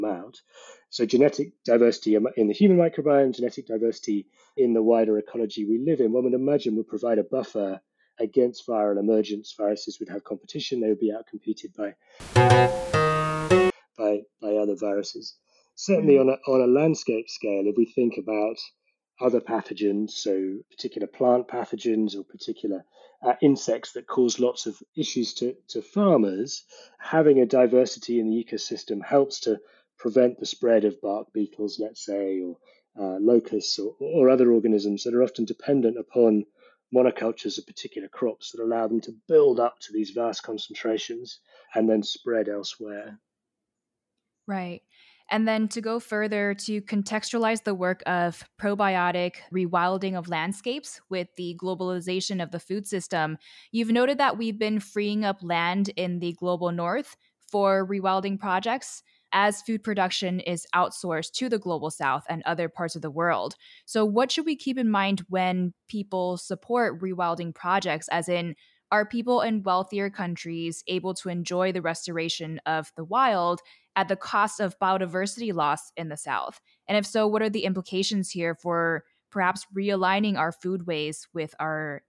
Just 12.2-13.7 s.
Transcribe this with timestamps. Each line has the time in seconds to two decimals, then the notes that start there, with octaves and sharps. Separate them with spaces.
12.36 B2
12.50 B2
12.94 D#3
13.51 F#3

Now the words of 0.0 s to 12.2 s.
out. So, genetic diversity in the human microbiome, genetic diversity in the wider ecology we live in, one would imagine would provide a buffer against viral emergence. Viruses would have competition, they would be outcompeted by,